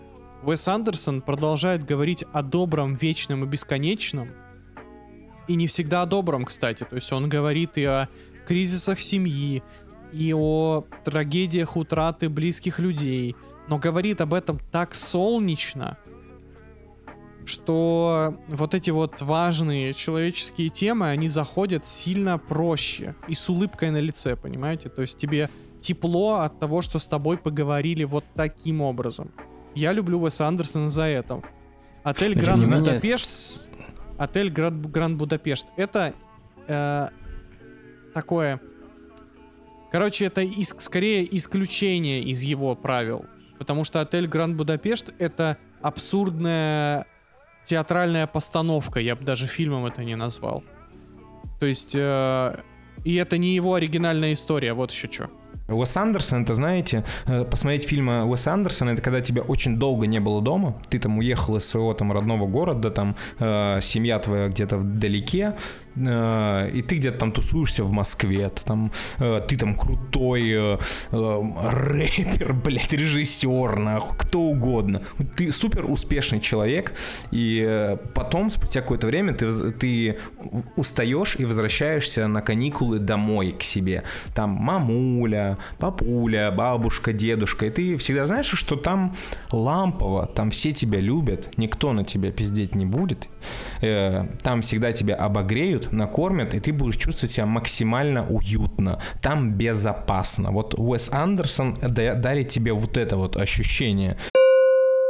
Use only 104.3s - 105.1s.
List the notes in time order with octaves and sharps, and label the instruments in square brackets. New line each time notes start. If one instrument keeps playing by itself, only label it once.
[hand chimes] C5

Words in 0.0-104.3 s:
Уэс Андерсон продолжает говорить о добром, вечном и бесконечном. И не всегда о добром, кстати. То есть он говорит и о кризисах семьи, и о трагедиях утраты близких людей. Но говорит об этом так солнечно, что вот эти вот важные человеческие темы, они заходят сильно проще и с улыбкой на лице, понимаете? То есть тебе тепло от того, что с тобой поговорили вот таким образом. Я люблю Уэса Андерсона за это. Отель Гранд Будапешт. Отель Гранд, Будапешт. Это э, такое. Короче, это ис- скорее исключение из его правил. Потому что отель Гранд Будапешт это абсурдная театральная постановка. Я бы даже фильмом это не назвал. То есть. э, и это не его оригинальная история, вот еще что. Уэс Андерсон, это знаете, э, посмотреть фильмы Уэса Андерсона, это когда тебя очень долго не было дома, ты там уехал из своего там родного города, там э, семья твоя где-то вдалеке, и ты где-то там тусуешься в Москве, ты там, э, ты там крутой э, э, рэпер, блядь, режиссер, нахуй, кто угодно. Ты супер успешный человек, и э, потом, спустя какое-то время, ты, ты устаешь и возвращаешься на каникулы домой к себе. Там мамуля, папуля, бабушка, дедушка. И ты всегда знаешь, что там лампово, там все тебя любят, никто на тебя пиздеть не будет. Э, Там всегда тебя обогреют, накормят, и ты будешь чувствовать себя максимально уютно. Там безопасно. Вот Уэс Андерсон дарит тебе вот это вот ощущение.